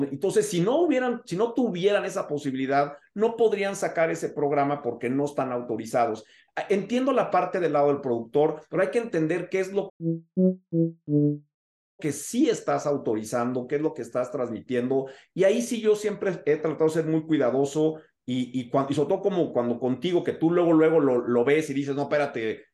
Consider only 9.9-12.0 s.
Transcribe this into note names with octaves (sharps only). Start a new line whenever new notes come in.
E3
F#3
E3
D3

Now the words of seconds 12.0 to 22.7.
que sí estás autorizando, qué es lo que estás transmitiendo. Y ahí sí yo siempre he tratado de ser muy cuidadoso y, y, cuando, sobre todo como cuando contigo, que tú luego, luego lo, lo, ves y dices, no, espérate,